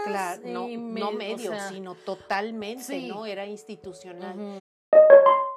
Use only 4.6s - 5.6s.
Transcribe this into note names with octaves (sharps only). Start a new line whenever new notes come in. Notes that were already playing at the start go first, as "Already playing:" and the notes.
D#5
C#5
C6